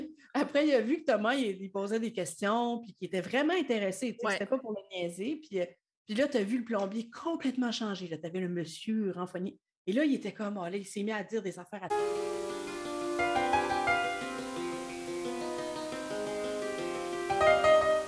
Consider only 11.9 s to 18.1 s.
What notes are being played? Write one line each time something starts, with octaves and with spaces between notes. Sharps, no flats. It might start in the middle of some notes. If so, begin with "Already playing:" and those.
Already playing: F4 G#4
G3
G3
G3
D4
F4
D4
F4
B4 F5
C4 G5
G4 G#5
G4 G5
B4 F5
B4
C4
C4
F3
F3
F3
F3
B3
D#4
D#4
D#4
C4
G#3
G#3
C4
G4
F3
C4
G4
G3 G5
D#5
C4 F5
D#4 D#5
D#4 D#5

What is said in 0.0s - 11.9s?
après, il a vu que Thomas, il, il posait des questions, puis qu'il était vraiment intéressé, tu sais, Ouais. c'était pas pour le niaiser, puis, euh, puis là, tu as vu le plombier complètement changer, tu avais le monsieur renfogné. Et là, il était comme, oh, là, il s'est mis à dire des affaires à